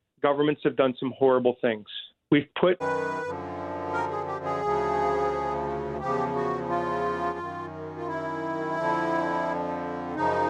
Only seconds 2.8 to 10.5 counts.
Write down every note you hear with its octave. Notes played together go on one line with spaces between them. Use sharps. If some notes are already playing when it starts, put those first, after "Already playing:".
Already playing: F#2 D#3 B4
F#2 D3 F3
A#4
G#4
G4
G#4
D2 C#3 F3
E2 C#3 F3 G4
F#4
F4
F#2 D#3
F4
E4
F2 D3 F3
F#2 C#3 F3 D#4